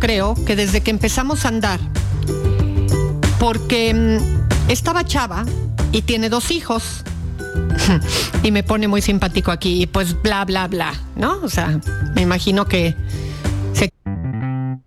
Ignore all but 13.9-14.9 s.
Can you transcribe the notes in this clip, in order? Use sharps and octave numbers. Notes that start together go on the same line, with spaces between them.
G2
E2
C3
A2
C3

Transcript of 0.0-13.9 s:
creo que desde que empezamos a andar, porque mm, estaba chava y tiene dos hijos. y me pone muy simpático aquí, y pues bla, bla, bla, ¿no? O sea, me imagino que se